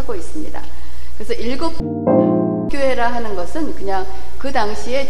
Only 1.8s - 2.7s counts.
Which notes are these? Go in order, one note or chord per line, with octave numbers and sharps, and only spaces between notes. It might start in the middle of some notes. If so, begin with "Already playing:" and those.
Already playing: G2 D#3 A#3
A#1 A#2 G#3 C4 D#4 C5